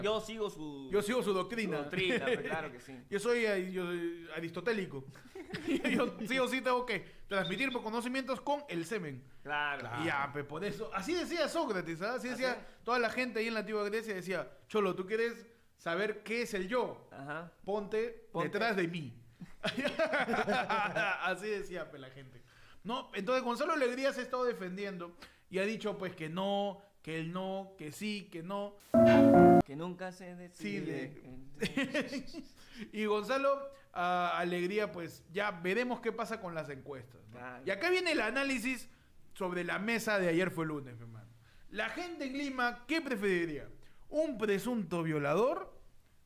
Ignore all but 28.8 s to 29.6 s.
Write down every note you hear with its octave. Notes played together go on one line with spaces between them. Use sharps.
A#2 E5
C#4
F3 F5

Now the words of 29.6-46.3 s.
Que nunca se decide. y Gonzalo ah, Alegría, pues ya veremos qué pasa con las encuestas. ¿no? Claro. Y acá viene el análisis sobre la mesa de ayer fue lunes, mi hermano. La gente en Lima, ¿qué preferiría? ¿Un presunto violador